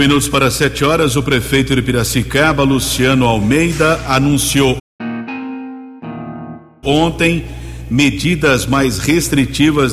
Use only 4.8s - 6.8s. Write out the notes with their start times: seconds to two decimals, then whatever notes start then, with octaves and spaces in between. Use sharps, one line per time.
5.00 A#2 A#3 D#4 F#4
5.28 C4 A#4 G#5
6.02 E2 A#2 D#3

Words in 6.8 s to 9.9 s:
ontem medidas mais restritivas